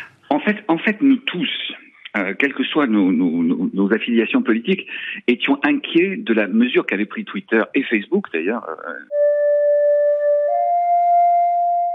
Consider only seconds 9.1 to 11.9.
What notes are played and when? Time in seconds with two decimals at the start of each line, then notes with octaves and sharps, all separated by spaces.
9.11 D5
10.48 F5